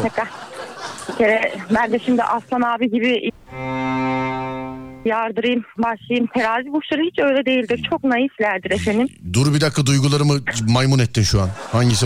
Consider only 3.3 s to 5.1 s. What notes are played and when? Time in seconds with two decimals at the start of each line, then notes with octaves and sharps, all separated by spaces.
3.51 C3 C4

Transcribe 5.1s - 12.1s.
yardırayım, başlayayım. Terazi burçları hiç öyle değildir. Çok naiflerdir efendim. Dur bir dakika duygularımı maymun ettin şu an. Hangisi